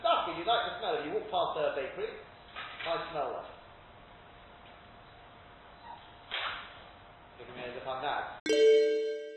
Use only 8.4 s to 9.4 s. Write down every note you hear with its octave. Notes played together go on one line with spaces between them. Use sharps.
D#4 A4 D5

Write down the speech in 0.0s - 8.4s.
It's you like the smell of it. You walk past a bakery, nice smell that. Looking at me as if I'm mad.